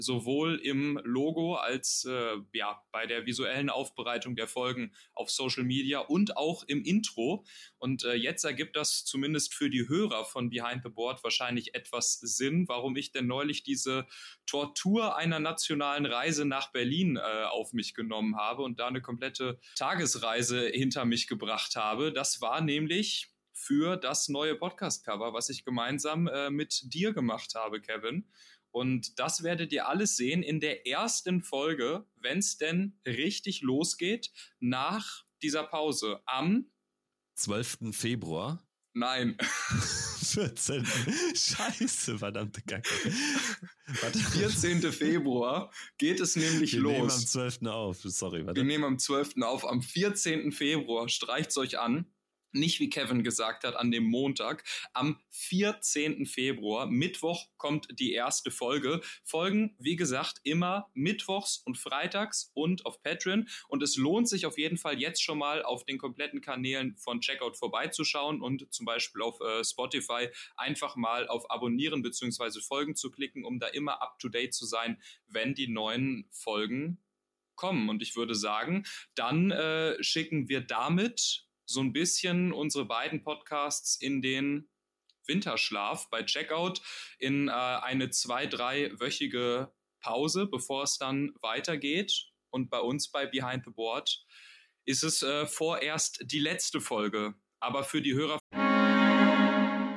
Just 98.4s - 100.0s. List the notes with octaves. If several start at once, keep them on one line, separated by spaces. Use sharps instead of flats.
G#3 C4 C#4 D#4 G#4